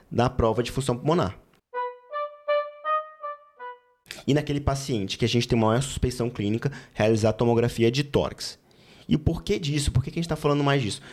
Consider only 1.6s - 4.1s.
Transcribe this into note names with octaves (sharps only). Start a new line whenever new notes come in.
B4
D5
D5
D#5
D5
B4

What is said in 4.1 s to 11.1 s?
E naquele paciente que a gente tem maior suspeição clínica, realizar a tomografia de tórax. E o porquê disso? Por que, a gente está falando mais disso?